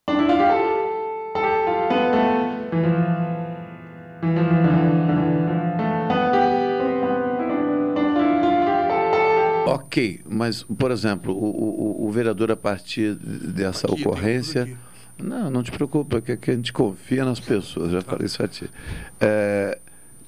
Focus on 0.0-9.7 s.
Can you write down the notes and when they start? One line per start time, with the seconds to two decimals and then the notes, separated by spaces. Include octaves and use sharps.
0.08 D4
0.19 E4
0.29 F4
0.40 G4
0.50 A4
1.35 A4
1.43 G4
1.67 F4
1.90 B3
2.13 A3
2.72 E3
2.83 F3
4.23 E3
4.36 F3
4.51 E3
4.64 D3
4.70 E3
5.09 D3
5.16 E3
5.47 F3
5.79 A3
6.10 B3
6.33 G4
6.80 C4
7.03 B3
7.39 E4
7.49 D4
7.96 D4
8.16 F4
8.19 E4
8.43 F4
8.62 F4
8.67 G4
8.90 A4
9.13 A4
9.36 G4